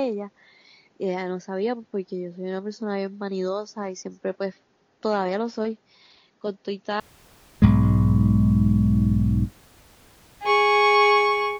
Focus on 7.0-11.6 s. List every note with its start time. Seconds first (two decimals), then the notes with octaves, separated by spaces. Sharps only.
7.62 B1 G#2 G#3
10.42 G#4 C#6